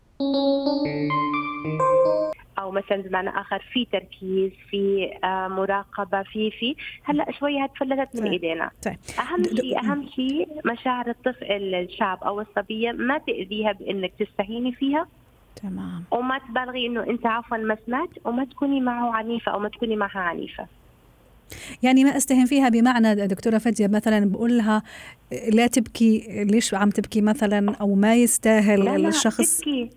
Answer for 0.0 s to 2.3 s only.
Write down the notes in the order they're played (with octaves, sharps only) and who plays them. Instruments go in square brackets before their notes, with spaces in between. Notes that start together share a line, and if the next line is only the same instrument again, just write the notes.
[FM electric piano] C#4
C#4
D4
D3
C6
D6
D#3
C5
D#4